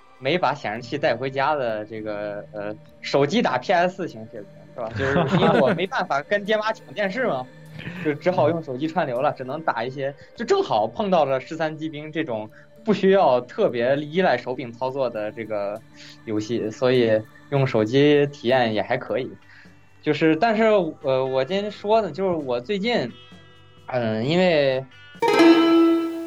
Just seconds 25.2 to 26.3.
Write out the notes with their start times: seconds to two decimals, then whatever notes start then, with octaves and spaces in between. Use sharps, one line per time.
25.22 A#4
25.28 G#4
25.33 C4
25.39 E4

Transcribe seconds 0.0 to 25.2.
没把显示器带回家的这个呃手机打 PS 四型选择是吧？就是因为我没办法跟爹妈抢电视嘛。就只好用手机串流了，只能打一些，就正好碰到了十三机兵这种不需要特别依赖手柄操作的这个游戏，所以用手机体验也还可以。就是，但是呃，我今天说的，就是我最近，嗯，因为